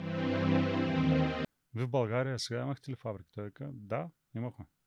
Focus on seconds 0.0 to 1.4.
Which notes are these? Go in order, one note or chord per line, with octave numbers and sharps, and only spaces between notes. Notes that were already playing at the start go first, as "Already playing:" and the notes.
Already playing: G2 E3 C4
G2 E3 C4
D#2 D#3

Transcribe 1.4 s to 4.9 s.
В България сега имахте ли фабрика? Той вика, да, имахме.